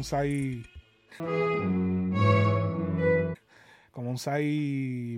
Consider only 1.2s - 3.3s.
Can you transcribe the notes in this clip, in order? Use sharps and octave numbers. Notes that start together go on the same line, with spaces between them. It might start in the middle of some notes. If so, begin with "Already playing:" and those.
Already playing: E3
G#4
F#2 F#3
G#2 E3 C#5
F#2 E3
B4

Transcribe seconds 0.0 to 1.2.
SAI.